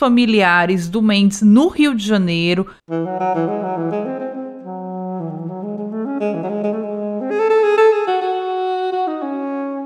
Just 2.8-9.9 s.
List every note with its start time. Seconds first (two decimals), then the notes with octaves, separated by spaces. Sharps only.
2.90 E3
3.05 F#3
3.20 F#3
3.34 E3
3.48 G#3
3.63 F#3
3.77 E3
3.91 G#3
4.06 C4
4.20 C4
4.35 C4
4.63 F#3
5.20 E3
5.30 D#3
5.39 E3
5.48 F#3
5.63 G#3
5.78 G#3
5.92 A3
6.06 C#4
6.20 G#3
6.34 E3
6.43 F#3
6.49 G#3
6.64 G#3
6.73 A3
6.83 G#3
7.21 C4
7.31 G#4
7.39 A4
7.50 A4
7.63 G#4
7.78 A4
7.93 G#4
8.07 F#4
8.21 F#4
8.92 F#4
9.07 D#4
9.22 C#4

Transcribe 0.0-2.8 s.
familiares do Mendes no Rio de Janeiro.